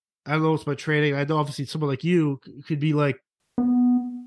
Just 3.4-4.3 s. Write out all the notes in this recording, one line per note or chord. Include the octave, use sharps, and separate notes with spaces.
B3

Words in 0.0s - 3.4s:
I don't know it's my training. I know obviously someone like you could be like,